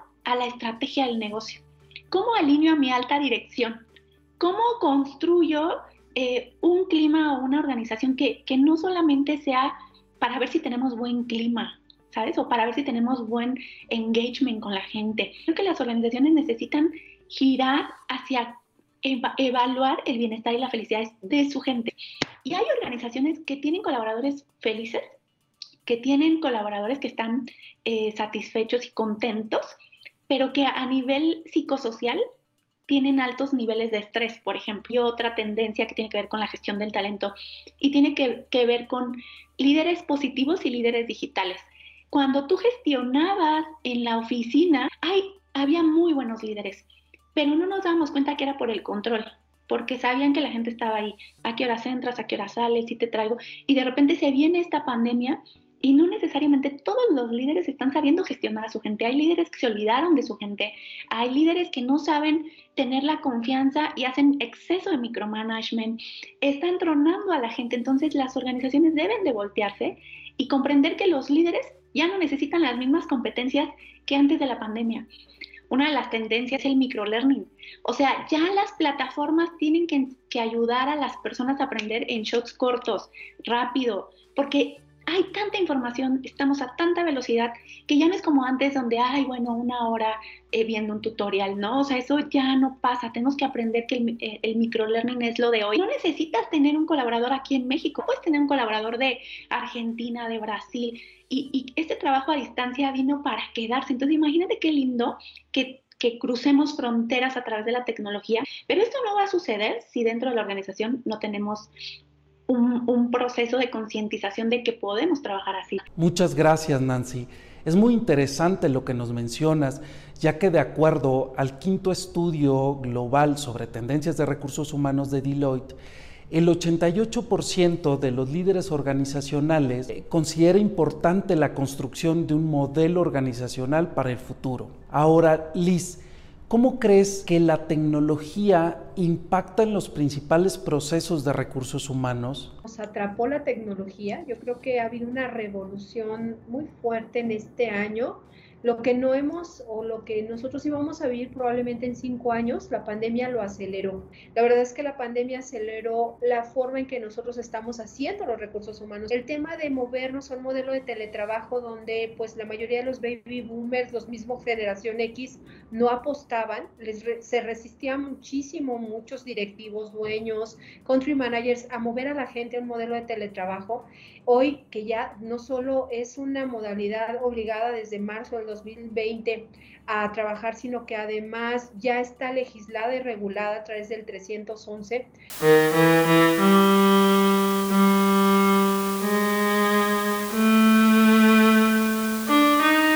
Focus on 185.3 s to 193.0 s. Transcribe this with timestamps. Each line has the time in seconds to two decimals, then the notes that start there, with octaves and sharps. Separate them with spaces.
185.42 D#3
185.74 E3
186.06 E3
186.39 G3
187.71 G3
189.01 G#3
190.33 A3
192.28 D4
192.62 D#4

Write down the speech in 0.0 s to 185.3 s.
a la estrategia del negocio? ¿Cómo alineo a mi alta dirección? ¿Cómo construyo eh, un clima o una organización que, que no solamente sea para ver si tenemos buen clima, ¿sabes? O para ver si tenemos buen engagement con la gente. Creo que las organizaciones necesitan girar hacia evaluar el bienestar y la felicidad de su gente. Y hay organizaciones que tienen colaboradores felices, que tienen colaboradores que están eh, satisfechos y contentos pero que a nivel psicosocial tienen altos niveles de estrés, por ejemplo. Otra tendencia que tiene que ver con la gestión del talento y tiene que, ver con líderes positivos y líderes digitales. Cuando tú gestionabas en la oficina, hay, había muy buenos líderes, pero no nos dábamos cuenta que era por el control, porque sabían que la gente estaba ahí, a qué horas entras, a qué horas sales, si te traigo, y de repente se viene esta pandemia y no necesariamente todos los líderes están sabiendo gestionar a su gente. Hay líderes que se olvidaron de su gente. Hay líderes que no saben tener la confianza y hacen exceso de micromanagement. Están tronando a la gente. Entonces las organizaciones deben de voltearse y comprender que los líderes ya no necesitan las mismas competencias que antes de la pandemia. Una de las tendencias es el microlearning. O sea, ya las plataformas tienen que, que ayudar a las personas a aprender en shots cortos, rápido, porque hay tanta información, estamos a tanta velocidad que ya no es como antes donde, ay, bueno, una hora eh, viendo un tutorial, ¿no? O sea, eso ya no pasa, tenemos que aprender que el, eh, el microlearning es lo de hoy. No necesitas tener un colaborador aquí en México, puedes tener un colaborador de Argentina, de Brasil, y, y este trabajo a distancia vino para quedarse. Entonces, imagínate qué lindo que que crucemos fronteras a través de la tecnología, pero esto no va a suceder si dentro de la organización no tenemos un, proceso de concientización de que podemos trabajar así. Muchas gracias, Nancy. Es muy interesante lo que nos mencionas, ya que de acuerdo al quinto estudio global sobre tendencias de recursos humanos de Deloitte, El 88% de los líderes organizacionales considera importante la construcción de un modelo organizacional para el futuro. Ahora, Liz, ¿cómo crees que la tecnología impacta en los principales procesos de recursos humanos? Nos atrapó la tecnología. Yo creo que ha habido una revolución muy fuerte en este año lo que no hemos o lo que nosotros íbamos a vivir probablemente en cinco años, la pandemia lo aceleró. La verdad es que la pandemia aceleró la forma en que nosotros estamos haciendo los recursos humanos. El tema de movernos a un modelo de teletrabajo donde pues la mayoría de los baby boomers, los mismos generación X, no apostaban, les se resistían muchísimo muchos directivos, dueños, country managers a mover a la gente a un modelo de teletrabajo. Hoy que ya no solo es una modalidad obligada desde marzo del 2020 a trabajar, sino que además ya está legislada y regulada a través del 311